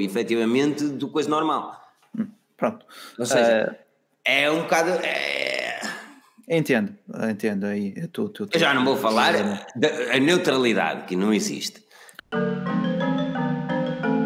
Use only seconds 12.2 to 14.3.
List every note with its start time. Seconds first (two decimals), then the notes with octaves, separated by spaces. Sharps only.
12.32 D3 F#3 A#3 A4
12.66 F3 G#3 B3 D4 B4
12.84 C5
13.00 E3 G3 C4 C#5
13.18 D5
13.35 D#3 F#3 B3
13.69 E3 G3 B3 D4 C5
13.86 B4
14.03 E3 A3 C4 A4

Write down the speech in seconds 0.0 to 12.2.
efetivamente do coisa normal. Hum, pronto. Ou seja, uh, é um bocado. É... Entendo, entendo aí. Eu, tô, tô, tô, eu já não vou falar da neutralidade que não existe.